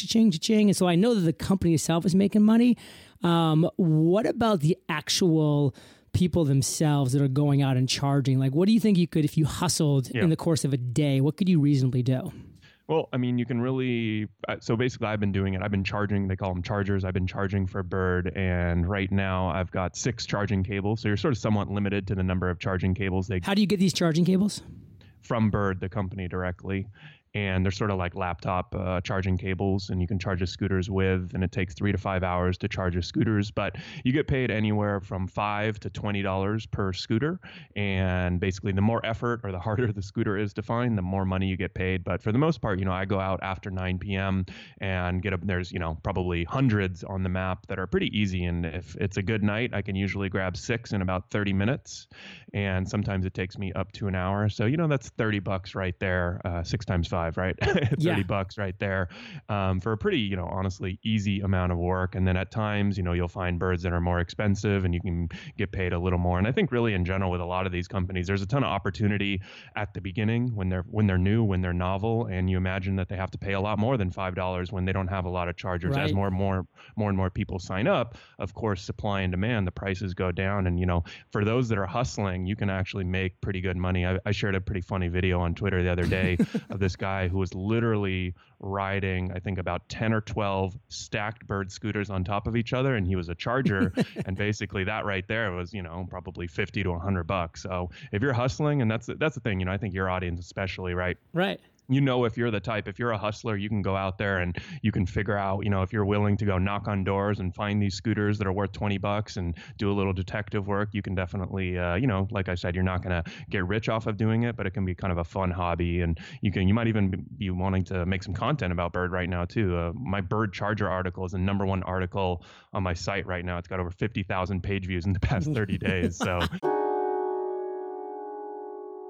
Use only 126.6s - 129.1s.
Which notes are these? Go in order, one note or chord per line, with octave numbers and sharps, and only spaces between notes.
D4 D#4 F#4 G#4